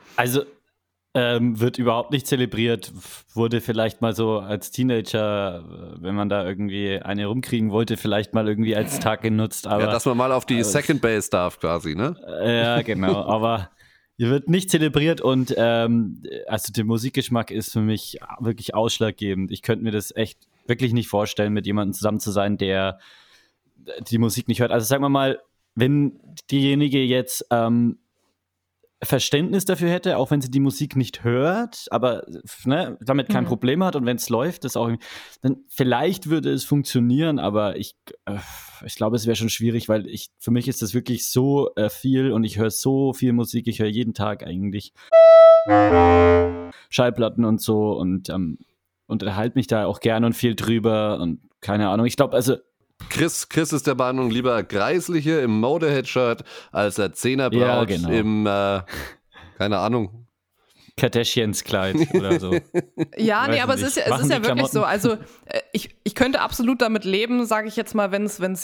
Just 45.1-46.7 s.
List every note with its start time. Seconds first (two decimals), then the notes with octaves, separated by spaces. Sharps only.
45.13 E5
45.68 G#2
45.90 F2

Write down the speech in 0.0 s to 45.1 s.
Also ähm, wird überhaupt nicht zelebriert, wurde vielleicht mal so als Teenager, äh, wenn man da irgendwie eine rumkriegen wollte, vielleicht mal irgendwie als Tag genutzt. Aber ja, dass man mal auf die aber- Second Base darf, quasi, ne? Ja, genau. Aber hier wird nicht zelebriert und ähm, also der Musikgeschmack ist für mich wirklich ausschlaggebend. Ich könnte mir das echt wirklich nicht vorstellen, mit jemandem zusammen zu sein, der die Musik nicht hört. Also sagen wir mal, wenn diejenige jetzt ähm, Verständnis dafür hätte, auch wenn sie die Musik nicht hört, aber ne, damit kein Mhm. Problem hat und wenn es läuft, das auch, dann vielleicht würde es funktionieren, aber ich, äh, ich glaube, es wäre schon schwierig, weil ich, für mich ist das wirklich so äh, viel und ich höre so viel Musik, ich höre jeden Tag eigentlich